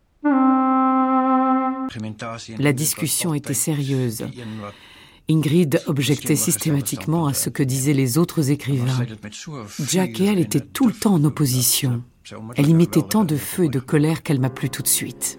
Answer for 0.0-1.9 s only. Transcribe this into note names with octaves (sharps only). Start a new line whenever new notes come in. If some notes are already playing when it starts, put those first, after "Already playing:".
D4
C4